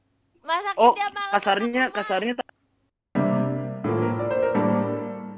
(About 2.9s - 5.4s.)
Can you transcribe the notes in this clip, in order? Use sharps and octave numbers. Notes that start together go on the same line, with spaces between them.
C3 G3 A#3 D4
A2 F3 A#3
A#4
D5
C5
A#4
A2 G3 A#3 D4 A4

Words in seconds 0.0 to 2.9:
Masak oh tiap malam. kasarnya anak rumah. kasarnya